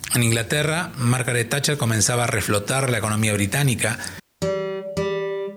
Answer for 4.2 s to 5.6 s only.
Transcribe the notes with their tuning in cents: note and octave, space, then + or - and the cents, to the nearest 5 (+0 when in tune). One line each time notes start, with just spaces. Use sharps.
G3 -30
G3 +5